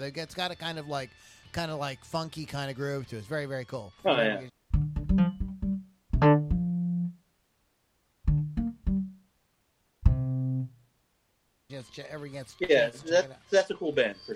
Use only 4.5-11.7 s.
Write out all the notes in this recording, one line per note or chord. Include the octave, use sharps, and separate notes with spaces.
D3
D3
G3
F3
G3
G3
C3
D3
F3
D3
A#3
G3
C3